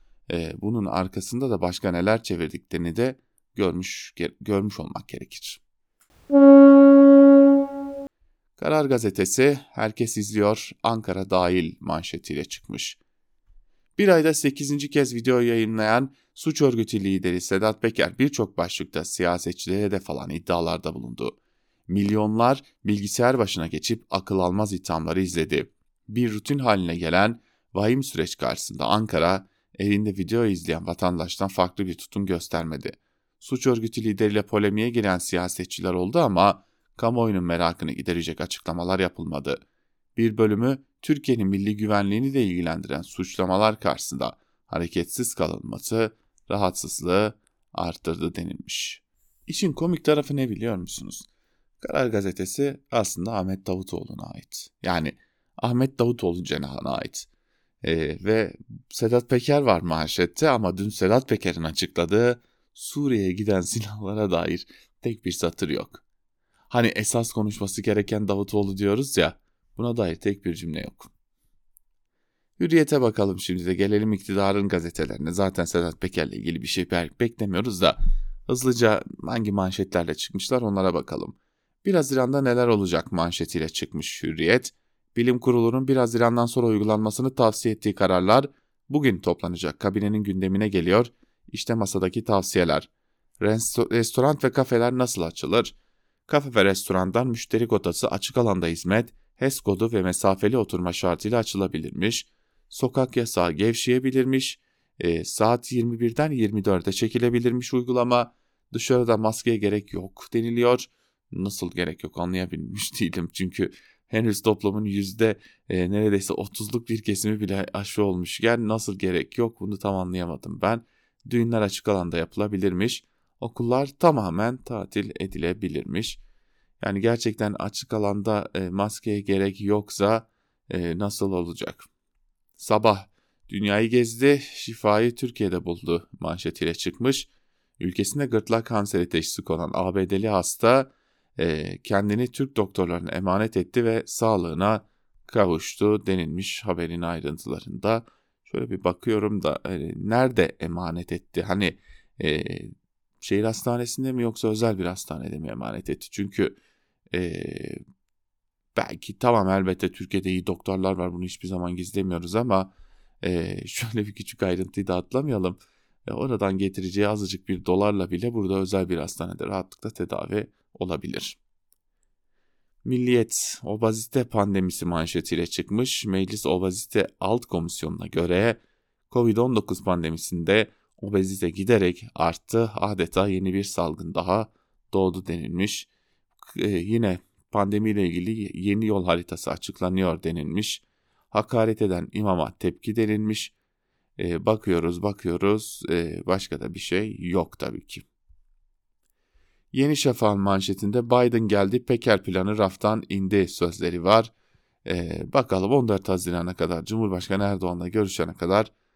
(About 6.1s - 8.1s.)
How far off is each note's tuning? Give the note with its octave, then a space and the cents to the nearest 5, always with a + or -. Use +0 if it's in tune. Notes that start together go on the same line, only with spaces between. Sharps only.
C#4 +0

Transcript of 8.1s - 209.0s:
Karar gazetesi herkes izliyor Ankara dahil manşetiyle çıkmış. Bir ayda 8. kez video yayınlayan suç örgütü lideri Sedat Peker birçok başlıkta siyasetçilere de falan iddialarda bulundu. Milyonlar bilgisayar başına geçip akıl almaz ithamları izledi. Bir rutin haline gelen vahim süreç karşısında Ankara elinde video izleyen vatandaştan farklı bir tutum göstermedi. Suç örgütü lideriyle polemiğe giren siyasetçiler oldu ama kamuoyunun merakını giderecek açıklamalar yapılmadı. Bir bölümü Türkiye'nin milli güvenliğini de ilgilendiren suçlamalar karşısında hareketsiz kalınması rahatsızlığı arttırdı denilmiş. İşin komik tarafı ne biliyor musunuz? Karar gazetesi aslında Ahmet Davutoğlu'na ait. Yani Ahmet Davutoğlu cenahına ait. Ee, ve Sedat Peker var manşette ama dün Sedat Peker'in açıkladığı Suriye'ye giden silahlara dair tek bir satır yok. Hani esas konuşması gereken Davutoğlu diyoruz ya buna dair tek bir cümle yok. Hürriyete bakalım şimdi de gelelim iktidarın gazetelerine. Zaten Sedat Peker'le ilgili bir şey beklemiyoruz da hızlıca hangi manşetlerle çıkmışlar onlara bakalım. 1 Haziran'da neler olacak manşetiyle çıkmış Hürriyet. Bilim Kurulu'nun 1 Haziran'dan sonra uygulanmasını tavsiye ettiği kararlar bugün toplanacak kabinenin gündemine geliyor. İşte masadaki tavsiyeler. Restoran ve kafeler nasıl açılır? Kafe ve restorandan müşteri kotası açık alanda hizmet, HES kodu ve mesafeli oturma şartıyla açılabilirmiş. Sokak yasağı gevşeyebilirmiş. E, saat 21'den 24'e çekilebilirmiş uygulama. Dışarıda maskeye gerek yok deniliyor. Nasıl gerek yok anlayabilmiş değilim. Çünkü henüz toplumun yüzde e, neredeyse 30'luk bir kesimi bile aşı olmuş. Yani nasıl gerek yok bunu tam anlayamadım ben. Düğünler açık alanda yapılabilirmiş okullar tamamen tatil edilebilirmiş. Yani gerçekten açık alanda e, maskeye gerek yoksa e, nasıl olacak? Sabah dünyayı gezdi, şifayı Türkiye'de buldu manşetiyle çıkmış. Ülkesinde gırtlak kanseri teşhisi konan ABD'li hasta e, kendini Türk doktorlarına emanet etti ve sağlığına kavuştu denilmiş haberin ayrıntılarında. Şöyle bir bakıyorum da e, nerede emanet etti? Hani e, şehir hastanesinde mi yoksa özel bir hastanede mi emanet etti? Çünkü e, belki tamam elbette Türkiye'de iyi doktorlar var bunu hiçbir zaman gizlemiyoruz ama e, şöyle bir küçük ayrıntıyı da atlamayalım. E, oradan getireceği azıcık bir dolarla bile burada özel bir hastanede rahatlıkla tedavi olabilir. Milliyet obazite pandemisi manşetiyle çıkmış. Meclis Obazite Alt Komisyonu'na göre Covid-19 pandemisinde obezite giderek arttı. Adeta yeni bir salgın daha doğdu denilmiş. Ee, yine pandemiyle ilgili yeni yol haritası açıklanıyor denilmiş. Hakaret eden imama tepki denilmiş. Ee, bakıyoruz bakıyoruz ee, başka da bir şey yok tabii ki. Yeni Şafak'ın manşetinde Biden geldi Peker planı raftan indi sözleri var. Ee, bakalım 14 Haziran'a kadar Cumhurbaşkanı Erdoğan'la görüşene kadar